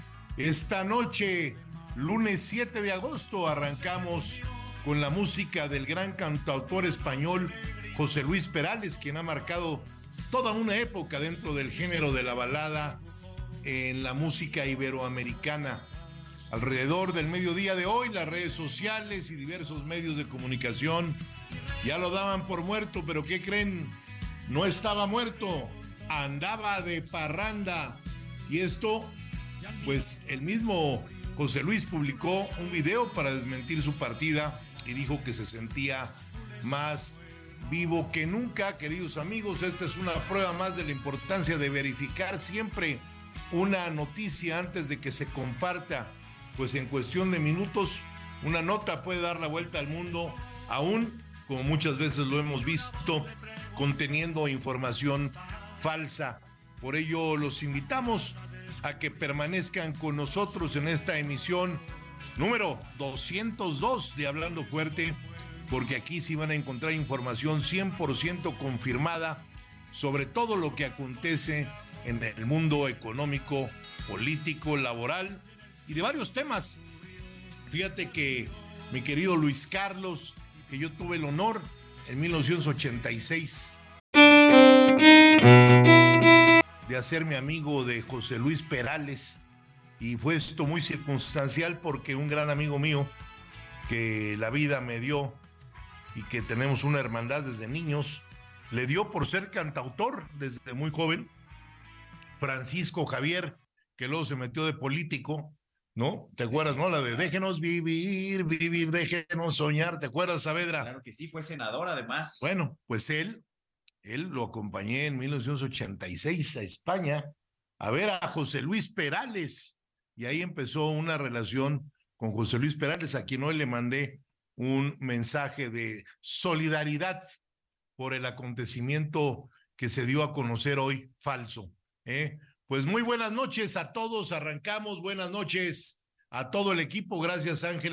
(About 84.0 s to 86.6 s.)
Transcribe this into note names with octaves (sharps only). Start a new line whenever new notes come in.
D4
C4
D#4
B2
E4
E4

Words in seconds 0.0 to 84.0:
Esta noche, lunes 7 de agosto, arrancamos con la música del gran cantautor español José Luis Perales, quien ha marcado toda una época dentro del género de la balada en la música iberoamericana. Alrededor del mediodía de hoy, las redes sociales y diversos medios de comunicación ya lo daban por muerto, pero ¿qué creen? No estaba muerto, andaba de parranda. Y esto, pues el mismo José Luis publicó un video para desmentir su partida y dijo que se sentía más vivo que nunca, queridos amigos. Esta es una prueba más de la importancia de verificar siempre una noticia antes de que se comparta pues en cuestión de minutos una nota puede dar la vuelta al mundo, aún como muchas veces lo hemos visto, conteniendo información falsa. Por ello los invitamos a que permanezcan con nosotros en esta emisión número 202 de Hablando Fuerte, porque aquí sí van a encontrar información 100% confirmada sobre todo lo que acontece en el mundo económico, político, laboral y de varios temas. Fíjate que mi querido Luis Carlos, que yo tuve el honor en 1986